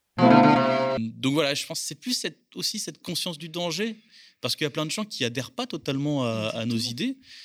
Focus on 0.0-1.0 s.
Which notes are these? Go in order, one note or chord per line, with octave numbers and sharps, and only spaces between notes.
B2 F3 A3 C4 E4
D3
D3
C3